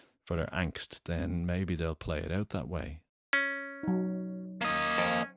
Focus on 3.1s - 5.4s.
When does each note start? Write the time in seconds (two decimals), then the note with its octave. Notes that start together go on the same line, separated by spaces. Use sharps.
3.33 C#4
3.83 F#3 D#4
4.61 A#3 C#4 D#5
4.98 F2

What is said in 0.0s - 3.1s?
for their angst, then maybe they'll play it out that way.